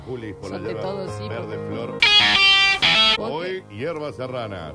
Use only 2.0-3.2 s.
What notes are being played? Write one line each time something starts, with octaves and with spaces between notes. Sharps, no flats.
G#4 A#4
G#2
G4
E2 E3
A4 E5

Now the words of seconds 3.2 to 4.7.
porque- Hoy, hierbas serranas.